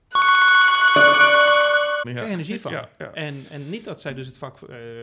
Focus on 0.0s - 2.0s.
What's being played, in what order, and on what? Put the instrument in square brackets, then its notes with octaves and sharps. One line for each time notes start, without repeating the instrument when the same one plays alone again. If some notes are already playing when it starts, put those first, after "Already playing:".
[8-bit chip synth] C#6 [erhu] F#6
[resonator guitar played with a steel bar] D5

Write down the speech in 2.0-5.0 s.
Ja. krijg je energie van. Ja, ja. En, en niet dat zij dus het vak, eh,